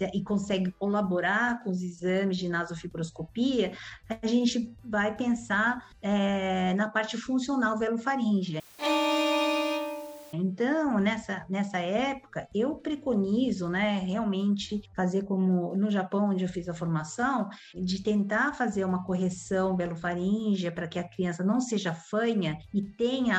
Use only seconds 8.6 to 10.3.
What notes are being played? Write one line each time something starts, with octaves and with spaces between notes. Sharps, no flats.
D4 D#4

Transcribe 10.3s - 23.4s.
Então, nessa, nessa época, eu preconizo, né, realmente fazer como no Japão, onde eu fiz a formação, de tentar fazer uma correção belofaríngea para que a criança não seja fanha e tenha